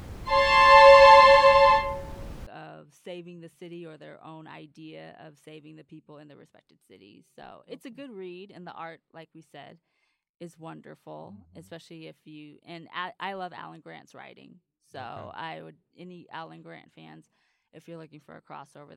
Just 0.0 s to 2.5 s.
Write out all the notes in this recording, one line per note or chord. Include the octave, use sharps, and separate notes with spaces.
C#5 A5 C6